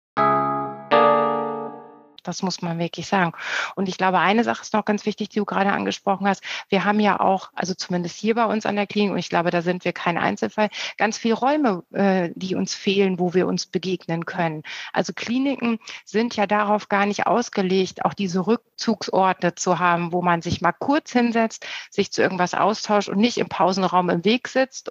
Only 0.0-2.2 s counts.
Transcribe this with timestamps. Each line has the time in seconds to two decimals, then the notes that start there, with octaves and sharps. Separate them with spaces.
0.17 C#2 G#4 E5
0.91 D3 A#3 D4 G#4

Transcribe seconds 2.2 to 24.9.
Das muss man wirklich sagen. Und ich glaube, eine Sache ist noch ganz wichtig, die du gerade angesprochen hast. Wir haben ja auch, also zumindest hier bei uns an der Klinik, und ich glaube, da sind wir kein Einzelfall, ganz viele Räume, äh, die uns fehlen, wo wir uns begegnen können. Also Kliniken sind ja darauf gar nicht ausgelegt, auch diese Rückzugsorte zu haben, wo man sich mal kurz hinsetzt, sich zu irgendwas austauscht und nicht im Pausenraum im Weg sitzt